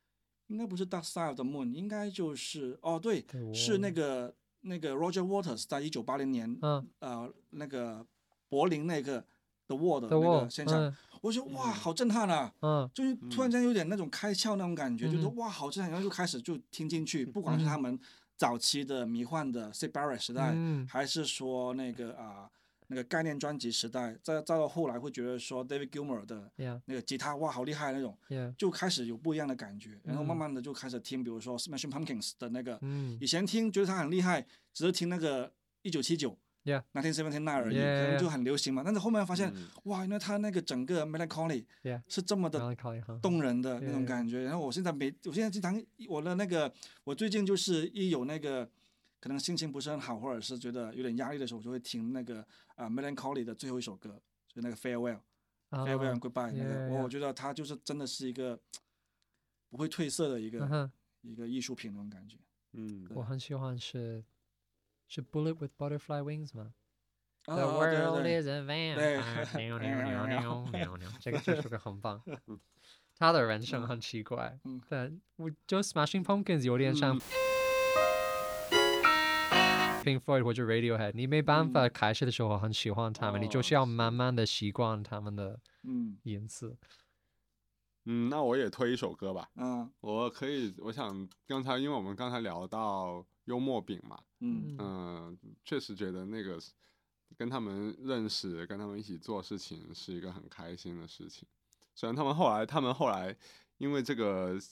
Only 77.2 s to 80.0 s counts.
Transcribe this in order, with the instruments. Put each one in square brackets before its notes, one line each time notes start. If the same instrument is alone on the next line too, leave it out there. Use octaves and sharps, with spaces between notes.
[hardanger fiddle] C5
[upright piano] D#5 F5
[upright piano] F4 G#4 C#5 [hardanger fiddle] B5
[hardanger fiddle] D#4 [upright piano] E6 D7
[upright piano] G#1 F#7 [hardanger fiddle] D#4 F#4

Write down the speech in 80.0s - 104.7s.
Pink Floyd 或者 Radiohead，你没办法开始的时候很喜欢他们，你就是要哦慢慢的习惯他们的嗯。音色。嗯，那我也推一首歌吧。啊我可以，我想刚才因为我们刚才聊到幽默饼嘛，嗯。嗯、确实觉得那个是跟他们认识，跟他们一起做事情是一个很开心的事情。虽然他们后来，他们后来因为这个